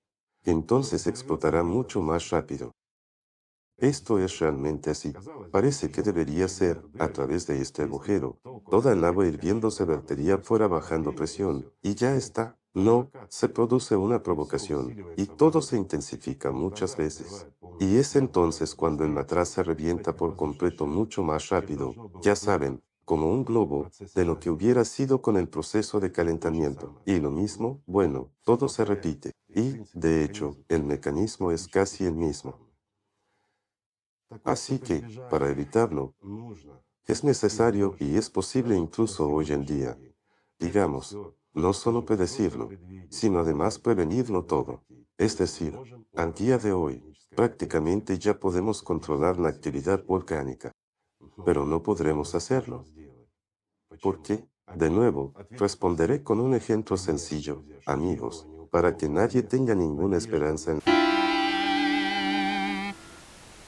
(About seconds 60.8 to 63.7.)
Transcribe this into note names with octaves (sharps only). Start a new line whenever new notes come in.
G3 D4 E4 F4 G5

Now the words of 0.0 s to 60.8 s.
entonces explotará mucho más rápido. Esto es realmente así. Parece que debería ser, a través de este agujero, toda el agua hirviendo se vertería fuera bajando presión, y ya está. No, se produce una provocación y todo se intensifica muchas veces. Y es entonces cuando el matraz se revienta por completo mucho más rápido, ya saben, como un globo, de lo que hubiera sido con el proceso de calentamiento. Y lo mismo, bueno, todo se repite. Y, de hecho, el mecanismo es casi el mismo. Así que, para evitarlo, es necesario y es posible incluso hoy en día, digamos, no solo predecirlo, sino además prevenirlo todo. Es decir, al día de hoy, prácticamente ya podemos controlar la actividad volcánica, pero no podremos hacerlo. ¿Por qué? De nuevo, responderé con un ejemplo sencillo, amigos para que nadie tenga ninguna esperanza en